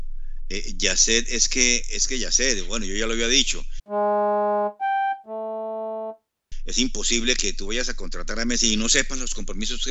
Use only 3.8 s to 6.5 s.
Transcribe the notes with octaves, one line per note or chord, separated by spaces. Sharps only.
G#3
G5
A3